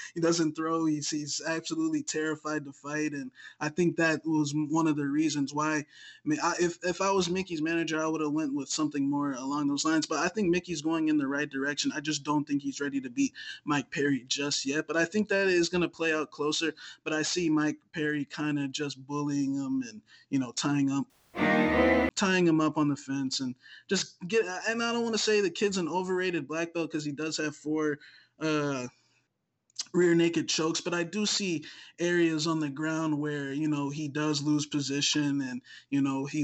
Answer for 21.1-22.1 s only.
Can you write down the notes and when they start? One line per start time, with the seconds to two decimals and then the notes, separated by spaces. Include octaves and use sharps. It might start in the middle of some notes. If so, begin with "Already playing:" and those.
21.35 D#3 G3 A#3 D4 D#4 F4
21.70 D#2 E3 B3 C4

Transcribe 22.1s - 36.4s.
tying him up on the fence and just get. And I don't want to say the kid's an overrated black belt because he does have four. Uh, rear naked chokes, but I do see areas on the ground where, you know, he does lose position and, you know, he